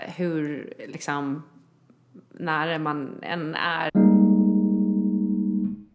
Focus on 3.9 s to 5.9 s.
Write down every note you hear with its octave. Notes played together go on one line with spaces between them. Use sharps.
G3 G#3 A#3 D#4